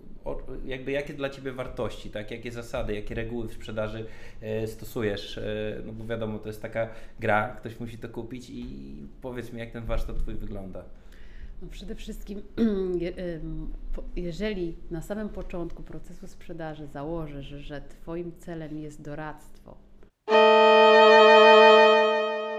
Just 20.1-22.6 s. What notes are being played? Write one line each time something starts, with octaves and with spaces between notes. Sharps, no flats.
A3 D#5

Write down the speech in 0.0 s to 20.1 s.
jakby jakie dla Ciebie wartości, tak? jakie zasady, jakie reguły w sprzedaży e, stosujesz? E, no bo wiadomo, to jest taka gra, ktoś musi to kupić i powiedz mi, jak ten warsztat Twój wygląda. No przede wszystkim, jeżeli na samym początku procesu sprzedaży założysz, że Twoim celem jest doradztwo,